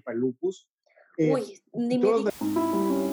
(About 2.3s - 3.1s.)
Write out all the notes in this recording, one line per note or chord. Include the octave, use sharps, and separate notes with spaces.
G#2
E4
G3
C#4